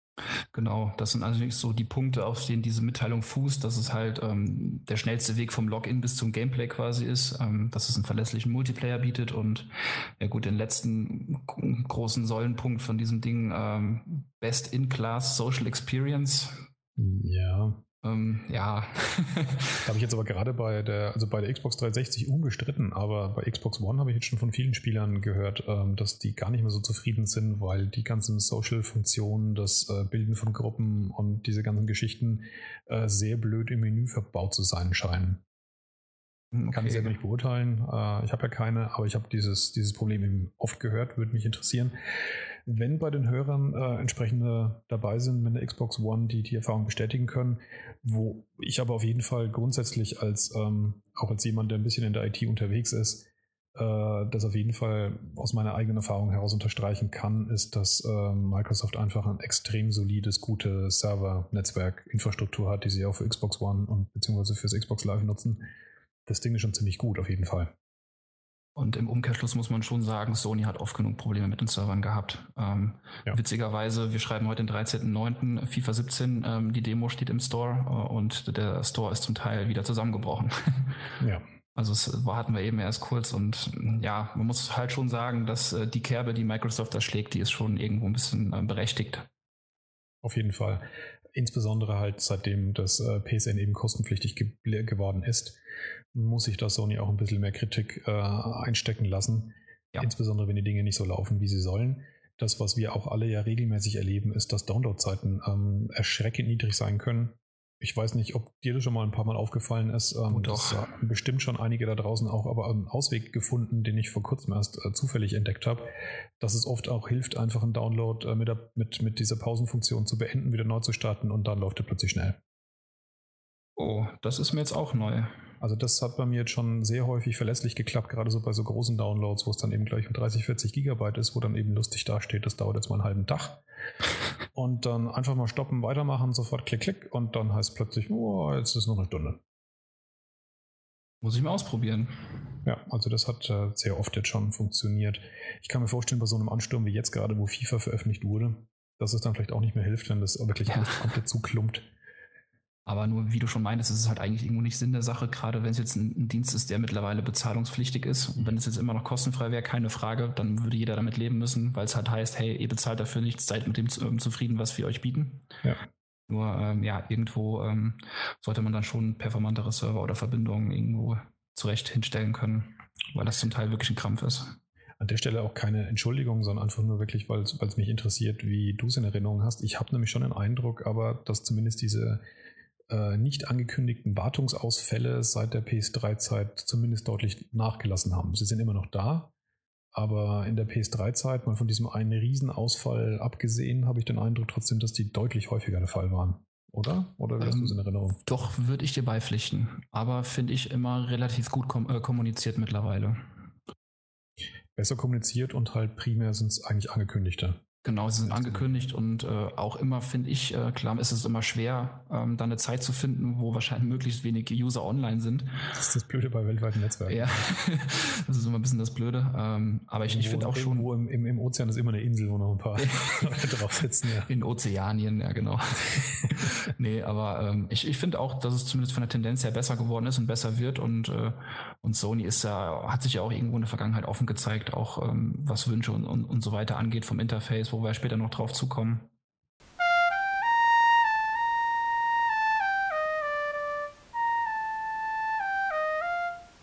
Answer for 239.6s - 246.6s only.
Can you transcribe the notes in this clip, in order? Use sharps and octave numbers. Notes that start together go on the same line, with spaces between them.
F5
G5
A#5
A5
A#5
A5
G5
D#5
D5
D5
A#5
A5
G5
D#5
F5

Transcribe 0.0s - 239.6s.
Genau, das sind allerdings so die Punkte, auf denen diese Mitteilung fußt, dass es halt ähm, der schnellste Weg vom Login bis zum Gameplay quasi ist, ähm, dass es einen verlässlichen Multiplayer bietet und ja gut, den letzten großen Säulenpunkt von diesem Ding, ähm, Best in Class Social Experience. Ja. Ähm, ja. habe ich jetzt aber gerade bei der, also bei der Xbox 360 unbestritten, aber bei Xbox One habe ich jetzt schon von vielen Spielern gehört, ähm, dass die gar nicht mehr so zufrieden sind, weil die ganzen Social-Funktionen, das äh, Bilden von Gruppen und diese ganzen Geschichten äh, sehr blöd im Menü verbaut zu sein scheinen. Okay. Kann ich selber nicht beurteilen. Äh, ich habe ja keine, aber ich habe dieses, dieses Problem eben oft gehört, würde mich interessieren wenn bei den Hörern äh, entsprechende dabei sind mit der Xbox One, die die Erfahrung bestätigen können, wo ich aber auf jeden Fall grundsätzlich als ähm, auch als jemand, der ein bisschen in der IT unterwegs ist, äh, das auf jeden Fall aus meiner eigenen Erfahrung heraus unterstreichen kann, ist, dass äh, Microsoft einfach ein extrem solides, gute Server-Netzwerk-Infrastruktur hat, die sie auch für Xbox One und beziehungsweise fürs Xbox Live nutzen. Das Ding ist schon ziemlich gut, auf jeden Fall. Und im Umkehrschluss muss man schon sagen, Sony hat oft genug Probleme mit den Servern gehabt. Ähm, ja. Witzigerweise, wir schreiben heute den 13.09. FIFA 17, ähm, die Demo steht im Store äh, und der Store ist zum Teil wieder zusammengebrochen. Ja. Also es war, hatten wir eben erst kurz und ja, man muss halt schon sagen, dass äh, die Kerbe, die Microsoft da schlägt, die ist schon irgendwo ein bisschen äh, berechtigt. Auf jeden Fall. Insbesondere halt seitdem das äh, PSN eben kostenpflichtig ge geworden ist muss sich da Sony auch ein bisschen mehr Kritik äh, einstecken lassen. Ja. Insbesondere wenn die Dinge nicht so laufen, wie sie sollen. Das, was wir auch alle ja regelmäßig erleben, ist, dass Downloadzeiten ähm, erschreckend niedrig sein können. Ich weiß nicht, ob dir das schon mal ein paar Mal aufgefallen ist. Ähm, doch. Das, äh, bestimmt schon einige da draußen auch, aber einen Ausweg gefunden, den ich vor kurzem erst äh, zufällig entdeckt habe, dass es oft auch hilft, einfach einen Download äh, mit, der, mit, mit dieser Pausenfunktion zu beenden, wieder neu zu starten und dann läuft er plötzlich schnell. Oh, das ist mir jetzt auch neu. Also das hat bei mir jetzt schon sehr häufig verlässlich geklappt, gerade so bei so großen Downloads, wo es dann eben gleich mit 30, 40 Gigabyte ist, wo dann eben lustig dasteht, das dauert jetzt mal einen halben Tag. Und dann einfach mal stoppen, weitermachen, sofort klick, klick und dann heißt plötzlich, oh, jetzt ist nur eine Stunde. Muss ich mal ausprobieren. Ja, also das hat äh, sehr oft jetzt schon funktioniert. Ich kann mir vorstellen, bei so einem Ansturm wie jetzt gerade, wo FIFA veröffentlicht wurde, dass es dann vielleicht auch nicht mehr hilft, wenn das wirklich ja. alles komplett zuklumpt. Aber nur, wie du schon meintest, ist es halt eigentlich irgendwo nicht Sinn der Sache, gerade wenn es jetzt ein, Dienst ist, der mittlerweile bezahlungspflichtig ist. Und wenn es jetzt immer noch kostenfrei wäre, keine Frage, dann würde jeder damit leben müssen, weil es halt heißt, hey, ihr bezahlt dafür nichts, seid mit dem ähm, zufrieden, was wir euch bieten. Ja. Nur, ähm, ja, irgendwo ähm, sollte man dann schon performantere Server oder Verbindungen irgendwo zurecht hinstellen können, weil das zum Teil wirklich ein Krampf ist an der Stelle auch keine Entschuldigung, sondern einfach nur wirklich, weil es mich interessiert, wie du es in Erinnerung hast. Ich habe nämlich schon den Eindruck, aber dass zumindest diese äh, nicht angekündigten Wartungsausfälle seit der PS3-Zeit zumindest deutlich nachgelassen haben. Sie sind immer noch da, aber in der PS3-Zeit, mal von diesem einen Riesenausfall abgesehen, habe ich den Eindruck trotzdem, dass die deutlich häufiger der Fall waren. Oder? Oder hast ähm, du es in Erinnerung? Doch, würde ich dir beipflichten. Aber finde ich immer relativ gut kom äh, kommuniziert mittlerweile. Besser kommuniziert und halt primär sind es eigentlich angekündigte. Genau, sie sind angekündigt und äh, auch immer finde ich, äh, klar ist es immer schwer, ähm, da eine Zeit zu finden, wo wahrscheinlich möglichst wenig User online sind. Das ist das Blöde bei weltweiten Netzwerken. Ja, das ist immer ein bisschen das Blöde. Ähm, aber ich, ich finde auch schon. Im, im, Im Ozean ist immer eine Insel, wo noch ein paar Leute drauf sitzen. Ja. In Ozeanien, ja genau. nee, aber ähm, ich, ich finde auch, dass es zumindest von der Tendenz her besser geworden ist und besser wird und, äh, und Sony ist ja, hat sich ja auch irgendwo in der Vergangenheit offen gezeigt, auch ähm, was Wünsche und, und, und so weiter angeht vom Interface wo wir später noch drauf zukommen.